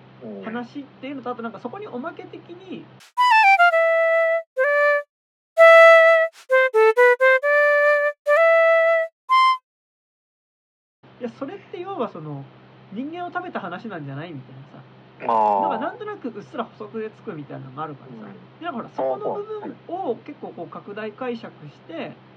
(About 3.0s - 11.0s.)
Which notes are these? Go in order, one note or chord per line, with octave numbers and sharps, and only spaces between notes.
B5
A5
G5
F5
E5
C5
D5
E5
C5
A4
B4
C5
D5
D5
E5
C6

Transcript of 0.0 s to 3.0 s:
うん。話っていうのとあとなんかそこにおまけ的にい